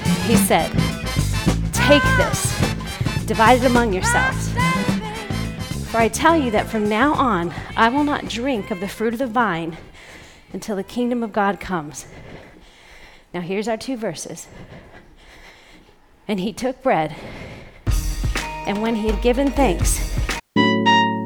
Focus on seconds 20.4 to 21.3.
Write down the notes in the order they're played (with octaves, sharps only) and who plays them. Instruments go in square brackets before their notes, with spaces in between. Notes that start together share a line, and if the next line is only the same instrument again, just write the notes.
[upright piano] A2 F#3 A3 C#4 F#4 [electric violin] B5
[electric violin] A#5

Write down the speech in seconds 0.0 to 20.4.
he said, Take this, divide it among yourselves. For I tell you that from now on I will not drink of the fruit of the vine until the kingdom of God comes. Now, here's our two verses. And he took bread, and when he had given thanks,